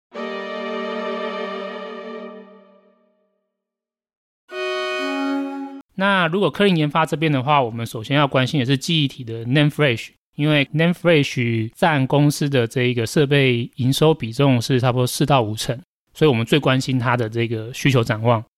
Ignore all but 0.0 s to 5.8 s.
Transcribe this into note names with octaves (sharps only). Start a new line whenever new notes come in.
G3 A#3 A4 D5 D#5
F#4 D#5
C#4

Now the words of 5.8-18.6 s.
那如果科林研发这边的话，我们首先要关心的是记忆体的 NAND Flash，因为 NAND Flash 占公司的这一个设备营收比重是差不多四到五成，所以我们最关心它的这个需求展望。